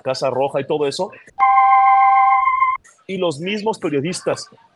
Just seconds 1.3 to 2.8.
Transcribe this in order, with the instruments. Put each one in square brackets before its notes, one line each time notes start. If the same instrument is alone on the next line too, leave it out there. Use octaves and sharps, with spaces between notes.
[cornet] G5 [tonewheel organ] C6